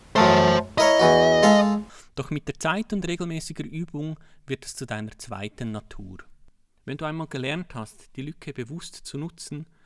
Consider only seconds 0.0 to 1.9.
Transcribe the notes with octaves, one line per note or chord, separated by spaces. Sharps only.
F#2 A3 C5 A5
E4 A#4 C#5 D#5
E2 E3 F#4
G#3 A4 F5